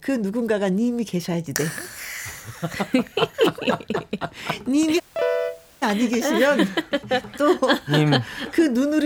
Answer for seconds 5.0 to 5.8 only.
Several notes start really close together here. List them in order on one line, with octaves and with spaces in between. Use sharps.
E5 D5 B4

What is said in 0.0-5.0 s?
그 누군가가 님이 계셔야지 돼. 님이